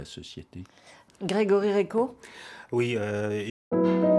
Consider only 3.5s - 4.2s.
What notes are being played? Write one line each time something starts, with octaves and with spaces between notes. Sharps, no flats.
A2 F#3 B3 E4
D#4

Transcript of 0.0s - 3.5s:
société. Grégory Reco oui, euh,